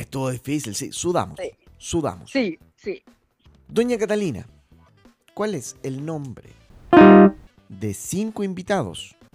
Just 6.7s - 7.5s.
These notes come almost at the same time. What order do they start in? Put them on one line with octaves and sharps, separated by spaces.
F4 D#4 G3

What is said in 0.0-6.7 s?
Estuvo difícil, sí, sudamos. Sí. Sudamos. Sí, sí. Doña Catalina, ¿cuál es el nombre